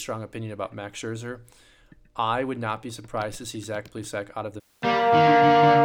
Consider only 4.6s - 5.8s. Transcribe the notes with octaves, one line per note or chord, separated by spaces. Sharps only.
G3 A#3
D#3
D3
D3
D3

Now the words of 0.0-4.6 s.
strong opinion about Max Scherzer. I would not be surprised to see Zach Plesac out of the